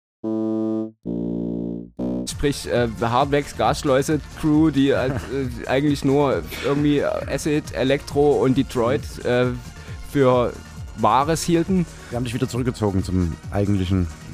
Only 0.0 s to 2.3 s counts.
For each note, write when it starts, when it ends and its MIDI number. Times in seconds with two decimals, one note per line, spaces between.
0.24 0.83 45
1.05 1.85 34
1.98 2.22 35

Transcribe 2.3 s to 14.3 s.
sprich äh, Hardwax Gasschleuse Crew, die halt, äh, eigentlich nur irgendwie Acid, Elektro und Detroit äh, für Wahres hielten. Wir haben dich wieder zurückgezogen zum eigentlichen